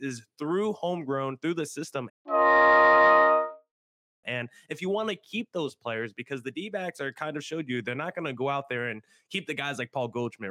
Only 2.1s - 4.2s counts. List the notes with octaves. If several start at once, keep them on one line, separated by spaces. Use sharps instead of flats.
C#4 F4 A#4 D#5